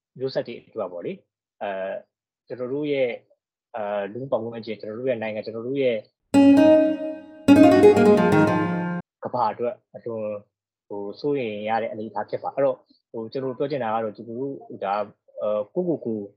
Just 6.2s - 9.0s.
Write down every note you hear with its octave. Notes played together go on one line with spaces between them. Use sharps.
C#4
D#4
C#4
D#4
F4
F#4
G#4
A#3
G#3
F3
D#3
F3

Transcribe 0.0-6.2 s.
မျိုးဆက်တွေအတွက်ပေါ့လေအဲကျွန်တော်တို့ရဲ့အဲလူပတ်ဝန်းကျင်ကျွန်တော်တို့ရဲ့နိုင်ငံကျွန်တော်တို့ရဲ့